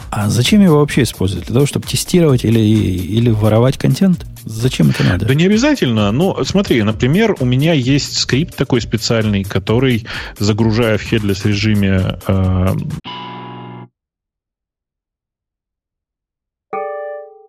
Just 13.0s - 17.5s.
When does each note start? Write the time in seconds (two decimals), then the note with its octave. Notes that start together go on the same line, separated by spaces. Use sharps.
13.05 B2 F#3 D4 F4 G#4 B5
16.73 G#4 A4 D5 G5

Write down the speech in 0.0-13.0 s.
А зачем его вообще использовать? Для того, чтобы тестировать или, или воровать контент? Зачем это надо? Да не обязательно. Ну, смотри, например, у меня есть скрипт такой специальный, который, загружая в headless режиме э,